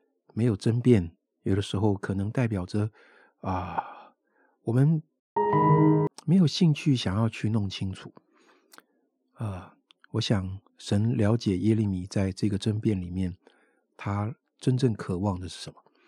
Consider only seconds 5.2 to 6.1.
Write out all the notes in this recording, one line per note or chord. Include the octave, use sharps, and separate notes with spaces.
G#3 A#5
D#3 B5
D#3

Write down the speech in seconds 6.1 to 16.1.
没有兴趣想要去弄清楚。啊，我想神了解耶利米在这个争辩里面，他真正渴望的是什么？